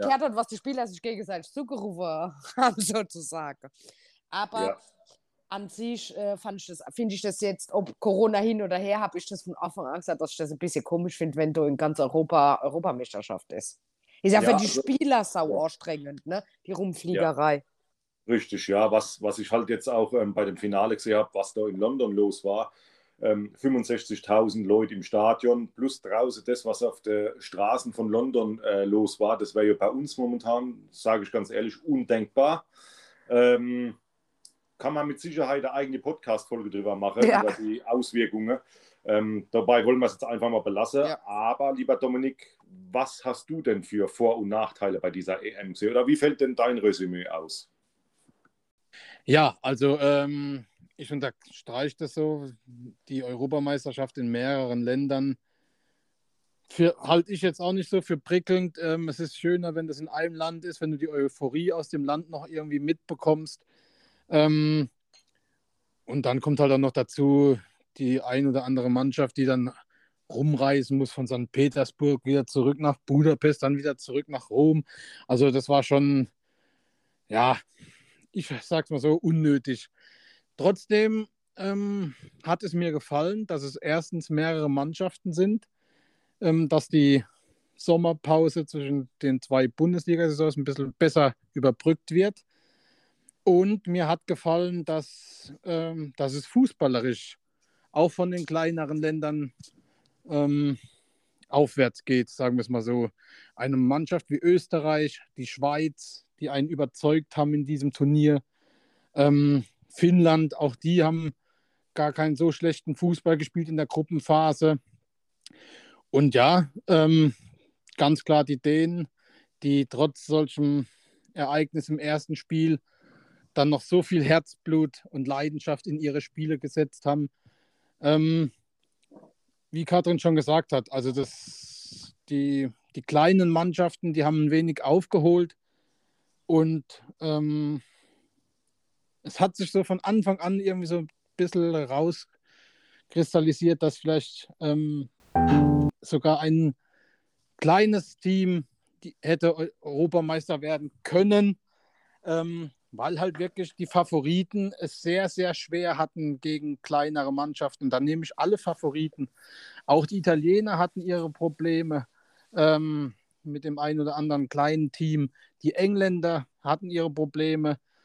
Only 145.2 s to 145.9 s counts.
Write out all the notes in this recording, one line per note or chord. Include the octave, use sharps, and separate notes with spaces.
E2 G5
D3